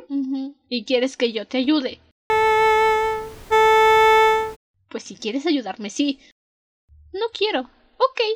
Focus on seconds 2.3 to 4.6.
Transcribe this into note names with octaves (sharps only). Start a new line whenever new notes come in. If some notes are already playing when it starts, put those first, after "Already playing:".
Already playing: A4
A4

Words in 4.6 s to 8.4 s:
Pues si quieres ayudarme, sí. No quiero. Ok,